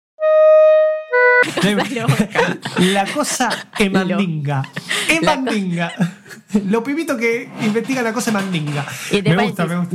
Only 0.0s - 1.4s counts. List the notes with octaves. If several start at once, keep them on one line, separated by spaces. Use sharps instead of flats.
D#5
B4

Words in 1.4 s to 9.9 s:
La cosa loca. La cosa emandinga. Emandinga. Los pibitos que investigan la cosa emandinga. Y te Me gusta, me gusta.